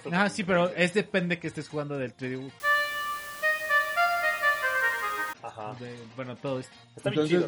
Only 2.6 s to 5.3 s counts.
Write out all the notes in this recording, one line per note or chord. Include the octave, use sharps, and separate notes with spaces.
D5
D#5
D5
F5
D#5
D5
C5
C5
A#4
G#4
D#4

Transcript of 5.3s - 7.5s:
Ajá. de- bueno, todo esto. Está Entonces chido.